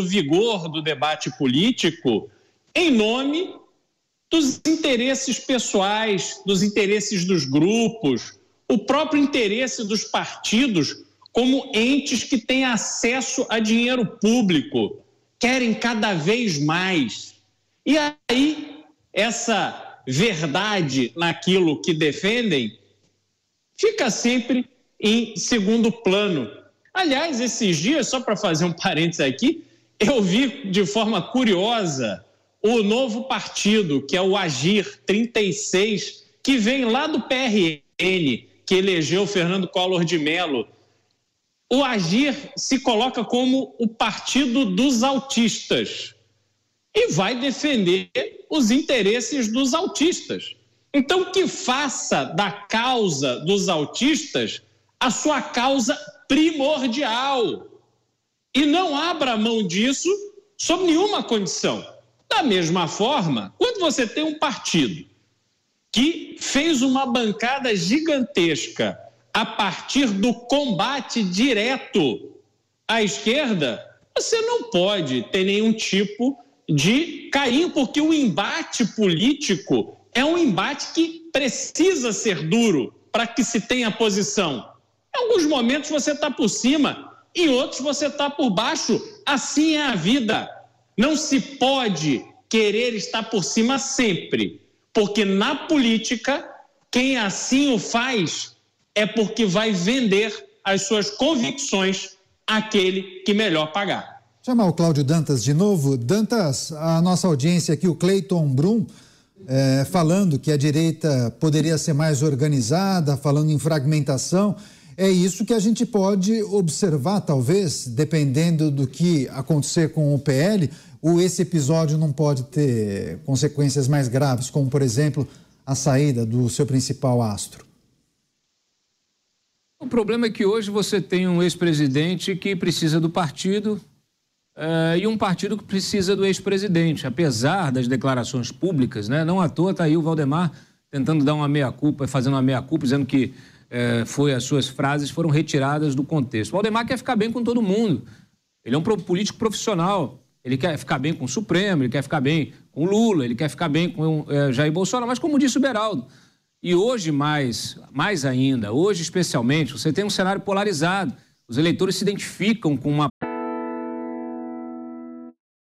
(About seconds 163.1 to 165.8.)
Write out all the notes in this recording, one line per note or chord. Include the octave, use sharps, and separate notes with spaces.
B3 E4 A4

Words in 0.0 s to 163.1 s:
vigor do debate político em nome dos interesses pessoais, dos interesses dos grupos, o próprio interesse dos partidos como entes que têm acesso a dinheiro público querem cada vez mais. E aí, essa verdade naquilo que defendem fica sempre em segundo plano. Aliás, esses dias, só para fazer um parênteses aqui, eu vi de forma curiosa o novo partido, que é o Agir 36, que vem lá do PRN, que elegeu Fernando Collor de Mello o Agir se coloca como o partido dos autistas e vai defender os interesses dos autistas. Então, que faça da causa dos autistas a sua causa primordial e não abra mão disso sob nenhuma condição. Da mesma forma, quando você tem um partido que fez uma bancada gigantesca a partir do combate direto à esquerda, você não pode ter nenhum tipo de cair, porque o embate político é um embate que precisa ser duro para que se tenha posição. Em alguns momentos você está por cima, em outros você está por baixo. Assim é a vida. Não se pode querer estar por cima sempre, porque na política, quem assim o faz é porque vai vender as suas convicções àquele que melhor pagar. Chamar o Cláudio Dantas de novo. Dantas, a nossa audiência aqui, o Cleiton Brum, é, falando que a direita poderia ser mais organizada, falando em fragmentação. É isso que a gente pode observar, talvez, dependendo do que acontecer com o PL. Ou esse episódio não pode ter consequências mais graves, como, por exemplo, a saída do seu principal astro? O problema é que hoje você tem um ex-presidente que precisa do partido uh, e um partido que precisa do ex-presidente, apesar das declarações públicas, né? Não à toa está aí o Valdemar tentando dar uma meia-culpa, fazendo uma meia-culpa, dizendo que uh, foi as suas frases foram retiradas do contexto. O Valdemar quer ficar bem com todo mundo. Ele é um político profissional. Ele quer ficar bem com o Supremo, ele quer ficar bem com o Lula, ele quer ficar bem com uh, Jair Bolsonaro, mas como disse o Beraldo, e hoje mais, mais ainda, hoje especialmente, você tem um cenário polarizado. Os eleitores se identificam com uma